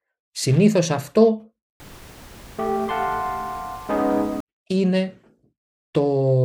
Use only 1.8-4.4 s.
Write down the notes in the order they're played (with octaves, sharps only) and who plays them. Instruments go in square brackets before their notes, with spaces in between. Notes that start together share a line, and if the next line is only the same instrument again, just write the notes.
[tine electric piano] A3 G4
F5 F#5 A5 C6 D6
G#3 B3 C#4 D#4 G#4